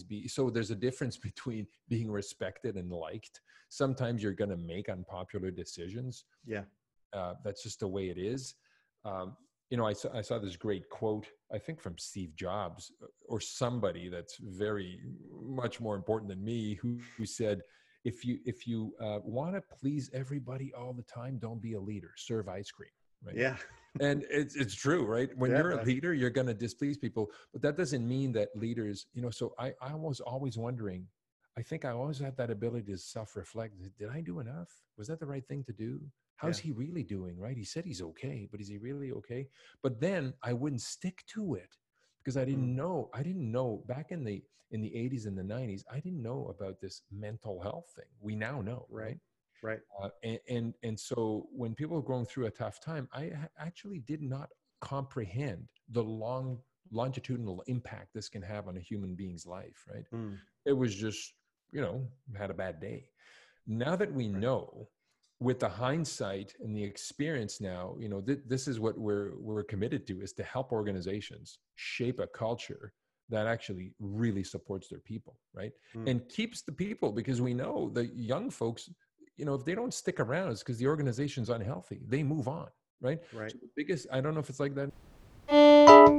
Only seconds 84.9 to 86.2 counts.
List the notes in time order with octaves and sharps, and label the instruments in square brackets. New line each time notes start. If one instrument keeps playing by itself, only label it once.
[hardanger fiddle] D4
[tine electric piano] G#4 E5 B5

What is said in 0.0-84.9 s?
be so there's a difference between being respected and liked. Sometimes you're going to make unpopular decisions. Yeah. Uh, that's just the way it is. Um, you know I saw, I saw this great quote i think from steve jobs or somebody that's very much more important than me who, who said if you if you uh, want to please everybody all the time don't be a leader serve ice cream right? Yeah. And it's, it's true right? When yeah. you're a leader you're going to displease people but that doesn't mean that leaders you know so i i was always wondering i think i always had that ability to self-reflect did i do enough? Was that the right thing to do? How's yeah. he really doing? Right? He said he's okay but is he really okay? But then i wouldn't stick to it because I didn't mm. know I didn't know back in the in the 80s and the 90s I didn't know about this mental health thing. We now know, right? Right. Uh, and, and and so when people are going through a tough time, I actually did not comprehend the long longitudinal impact this can have on a human being's life. Right. Mm. It was just you know had a bad day. Now that we know with the hindsight and the experience now you know th- this is what we're we're committed to is to help organizations shape a culture that actually really supports their people right? Mm. and keeps the people because we know the young folks you know if they don't stick around it's because the organization's unhealthy. They move on right? Right. So the biggest i don't know if it's like that